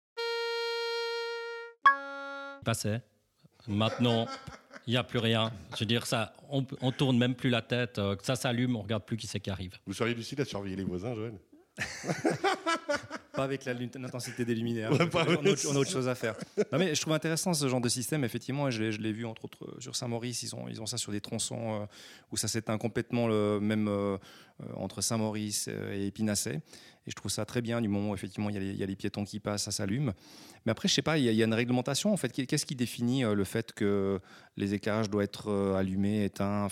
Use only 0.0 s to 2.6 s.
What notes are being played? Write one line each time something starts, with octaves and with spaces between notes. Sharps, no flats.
A#4
C#4 C#6 G#6